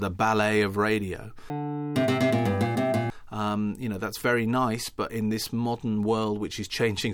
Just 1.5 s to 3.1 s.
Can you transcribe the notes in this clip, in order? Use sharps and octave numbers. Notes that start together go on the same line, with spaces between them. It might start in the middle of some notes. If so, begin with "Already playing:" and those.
Already playing: D3
C3
C3
C3
A#2
G2
A#2
C3
A#2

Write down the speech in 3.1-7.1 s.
Um, you know, that's very nice, but in this modern world, which is changing